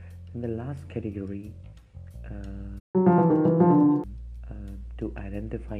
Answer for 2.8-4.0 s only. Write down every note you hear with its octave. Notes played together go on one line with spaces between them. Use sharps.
F#3
F3
E3
D#3
E3
F3
D3
D3